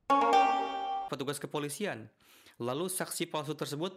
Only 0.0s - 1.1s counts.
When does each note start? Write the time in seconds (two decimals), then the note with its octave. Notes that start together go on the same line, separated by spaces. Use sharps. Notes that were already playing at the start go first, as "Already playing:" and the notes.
0.10 C#4
0.21 A#3
0.33 G4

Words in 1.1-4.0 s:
petugas kepolisian. Lalu saksi palsu tersebut